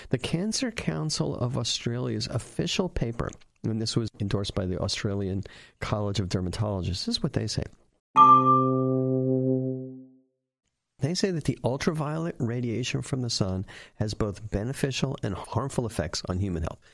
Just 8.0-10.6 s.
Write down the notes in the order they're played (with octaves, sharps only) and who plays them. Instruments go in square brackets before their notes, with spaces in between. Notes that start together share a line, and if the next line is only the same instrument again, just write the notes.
[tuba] C3 [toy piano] A5 D6